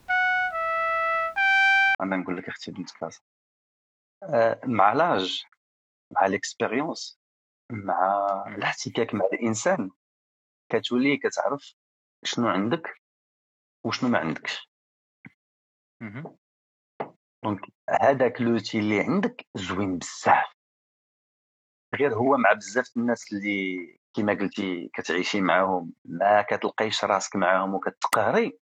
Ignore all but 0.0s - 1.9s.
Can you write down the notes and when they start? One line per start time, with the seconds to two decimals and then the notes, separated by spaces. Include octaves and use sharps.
0.10 F#5
0.53 E5
1.37 G5